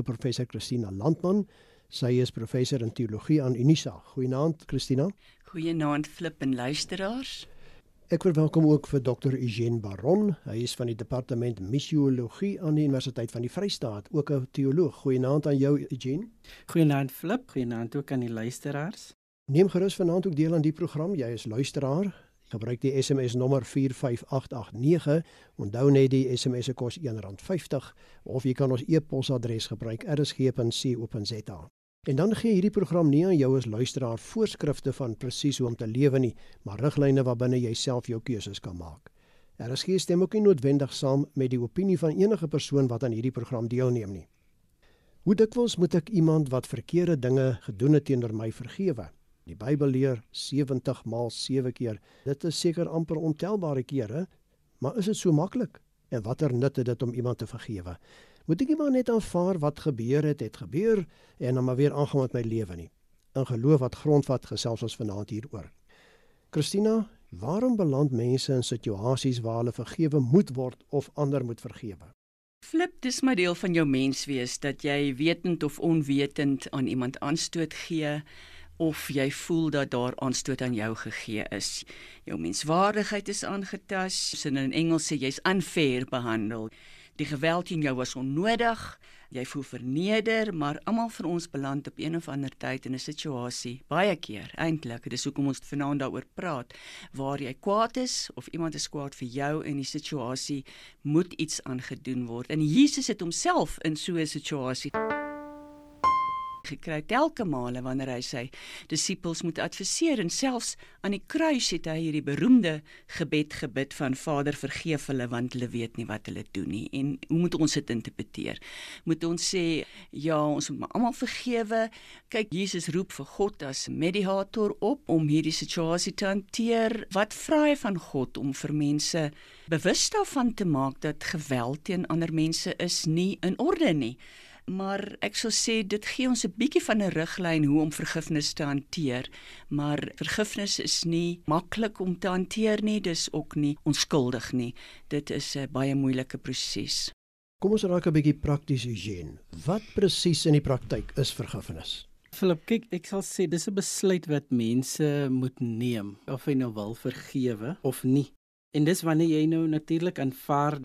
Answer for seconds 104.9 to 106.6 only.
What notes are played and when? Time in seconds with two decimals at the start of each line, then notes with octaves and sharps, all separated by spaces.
104.94 A3 D4
105.10 D4
106.04 C6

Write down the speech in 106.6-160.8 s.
gekry telke male wanneer hy sy disippels moet adviseer en selfs aan die kruis het hy hierdie beroemde gebed gebid van Vader vergeef hulle want hulle weet nie wat hulle doen nie. En hoe moet ons dit interpreteer? Moet ons sê ja, ons moet almal vergewe. Kyk, Jesus roep vir God as mediator op om hierdie situasie te hanteer. Wat vra hy van God om vir mense bewus daarvan te maak dat geweld teen ander mense is nie in orde nie? Maar ek sou sê dit gee ons 'n bietjie van 'n riglyn hoe om vergifnis te hanteer, maar vergifnis is nie maklik om te hanteer nie, dis ook nie onskuldig nie. Dit is 'n baie moeilike proses. Kom ons raak 'n bietjie prakties hierheen. Wat presies in die praktyk is vergifnis? Philip, kyk, ek sal sê dis 'n besluit wat mense moet neem of hy nou wil vergewe of nie. En dis wanneer jy nou natuurlik aanvaar